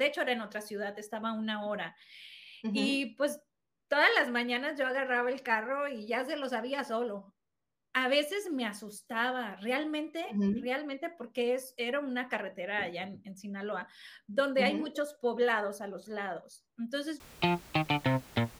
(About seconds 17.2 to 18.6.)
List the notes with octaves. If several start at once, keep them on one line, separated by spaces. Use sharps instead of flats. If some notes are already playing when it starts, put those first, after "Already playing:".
F3
D#3
D3
C3
A#2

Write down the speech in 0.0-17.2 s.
de hecho era en otra ciudad, estaba a una hora. Y pues todas las mañanas yo agarraba el carro y ya se lo sabía solo a veces me asustaba, realmente, realmente porque es, era una carretera allá en, Sinaloa, donde hay muchos poblados a los lados. Entonces